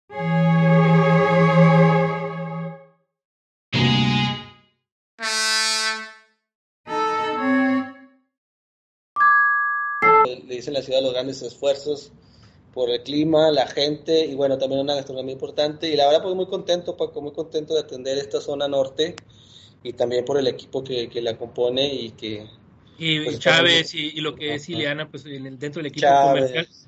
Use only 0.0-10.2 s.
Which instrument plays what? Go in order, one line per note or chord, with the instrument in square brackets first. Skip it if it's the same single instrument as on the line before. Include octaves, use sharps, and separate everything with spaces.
[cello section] E3 G#4 C#5
[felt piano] D2 G2 [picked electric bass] C3 G3 A#3 [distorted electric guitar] G#3 G#4
[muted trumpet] A3
[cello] D#4 A4
C4 C#5
[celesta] D6 G#6
[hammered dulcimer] A4 [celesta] C7